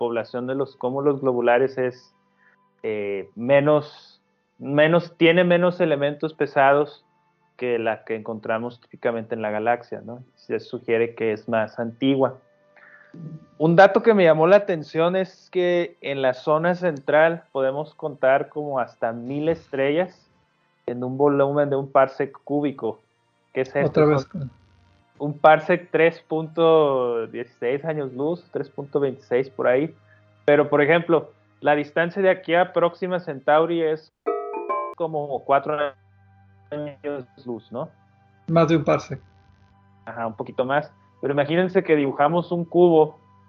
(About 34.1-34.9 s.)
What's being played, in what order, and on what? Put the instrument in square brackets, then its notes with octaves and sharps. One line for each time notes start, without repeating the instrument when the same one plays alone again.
[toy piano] G#4 A#4 E5 F5
F4 A5
F#4 D5 E5 G#5 C6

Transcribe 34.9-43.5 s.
como 4 años luz, ¿no? Más de un parsec. Ajá, un poquito más. Pero imagínense que dibujamos un cubo